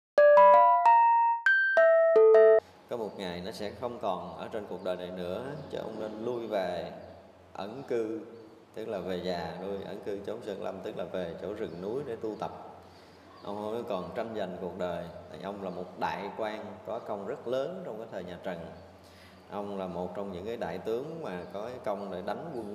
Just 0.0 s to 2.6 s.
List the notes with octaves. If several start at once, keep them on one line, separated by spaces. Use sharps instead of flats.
D5
B5
F5
A#5
G6
E5
A4
E5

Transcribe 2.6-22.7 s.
Có một ngày nó sẽ không còn ở trên cuộc đời này nữa, cho ông nên lui về, ẩn cư tức là về già nuôi, ẩn cư chốn sơn lâm, tức là về chỗ rừng núi để tu tập. Ông không còn tranh giành cuộc đời. Thì ông là một đại quan có công rất lớn trong cái thời nhà trần. Ông là một trong những cái đại tướng mà có cái công để đánh quân